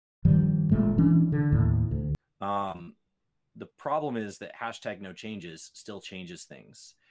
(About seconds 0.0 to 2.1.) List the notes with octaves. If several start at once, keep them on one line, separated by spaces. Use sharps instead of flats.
G2 D#3 F3 G3
G1 A#2 G#3 A3
E3 C#4 D4
D3
D#2 A2
D2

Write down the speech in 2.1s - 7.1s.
Um, the problem is that hashtag no changes still changes things.